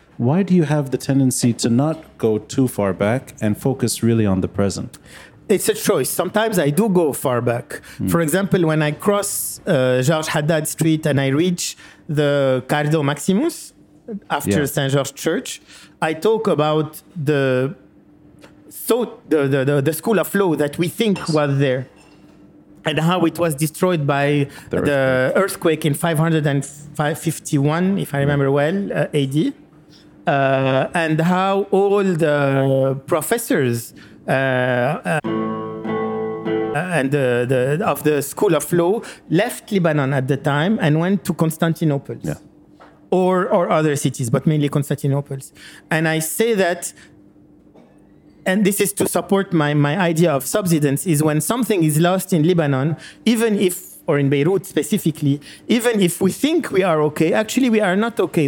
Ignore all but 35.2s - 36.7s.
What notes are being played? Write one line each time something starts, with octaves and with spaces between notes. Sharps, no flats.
A2 E3 A3
A2 E3 A3
A2 E3 A3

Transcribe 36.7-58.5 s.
and the, the, of the School of Law left Lebanon at the time and went to Constantinople Yeah. or, or other cities, but mainly Constantinople. And I say that and this is to support my, my idea of subsidence is when something is lost in Lebanon, even if, or in Beirut specifically, even if we think we are okay, actually we are not okay.